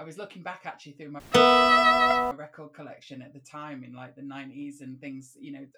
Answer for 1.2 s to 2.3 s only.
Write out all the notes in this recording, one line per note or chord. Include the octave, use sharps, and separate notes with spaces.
B3 E5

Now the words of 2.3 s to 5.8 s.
record collection at the time in like the 90s and things, you know,